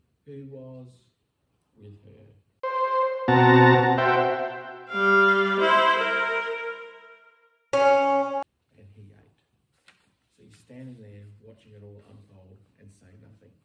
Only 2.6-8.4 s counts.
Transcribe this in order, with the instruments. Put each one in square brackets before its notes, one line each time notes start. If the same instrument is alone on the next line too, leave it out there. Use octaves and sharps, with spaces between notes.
[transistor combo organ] C5
B2 C4 F#4 A5 A#5
F#4 C5 E5 G5
[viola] G3 F5
E4 C5
A#4
[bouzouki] C#4